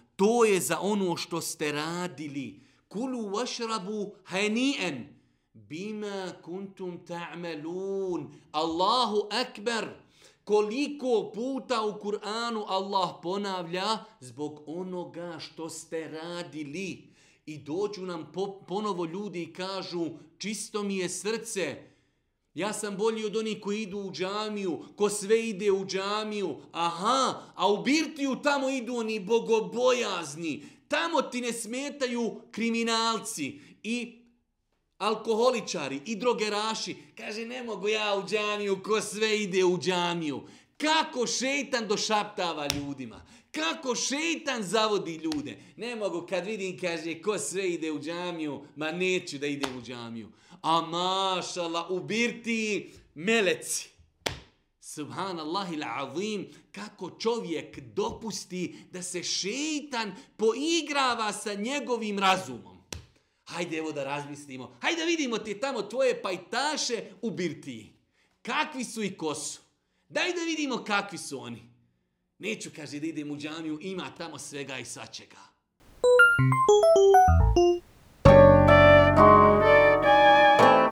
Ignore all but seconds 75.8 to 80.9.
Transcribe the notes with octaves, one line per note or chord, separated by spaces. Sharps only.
B4
F6
C3
C6
G#4
E5
G4
F#5
E2
A1
F4
F#1 F#2 D4 G4 C#5
D5 E5
G#3 D#4 F#4 C6
A4 D5
D5 G#5
E3 A3 C4 G4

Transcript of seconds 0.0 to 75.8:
To je za ono što ste radili. Kulu vašrabu hani'en bima kuntum ta'malun. Allahu akbar. Koliko puta u Kur'anu Allah ponavlja zbog onoga što ste radili. I dođu nam po, ponovo ljudi i kažu čisto mi je srce. Ja sam bolji od onih koji idu u džamiju, ko sve ide u džamiju. Aha, a u Birtiju tamo idu oni bogobojazni. Tamo ti ne smetaju kriminalci i alkoholičari i drogeraši, kaže ne mogu ja u džamiju, ko sve ide u džamiju. Kako šeitan došaptava ljudima, kako šeitan zavodi ljude. Ne mogu kad vidim, kaže, ko sve ide u džamiju, ma neću da ide u džamiju. A mašala, ubirti meleci. Subhanallah il azim, kako čovjek dopusti da se šeitan poigrava sa njegovim razumom. Hajde evo da razmislimo. Hajde vidimo ti tamo tvoje pajtaše u birtiji. Kakvi su i ko su? Daj da vidimo kakvi su oni. Neću, kaže, da idem u džamiju, ima tamo svega i svačega.